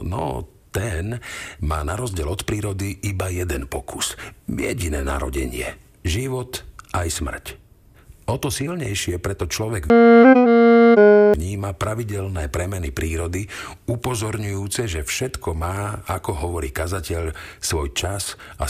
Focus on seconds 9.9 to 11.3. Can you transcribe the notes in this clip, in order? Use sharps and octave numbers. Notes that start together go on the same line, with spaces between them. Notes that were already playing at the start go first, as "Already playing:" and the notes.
Already playing: A#3
C4
B3
A#3
G#3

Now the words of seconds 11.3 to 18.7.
vníma pravidelné premeny prírody, upozorňujúce, že všetko má, ako hovorí kazateľ, svoj čas a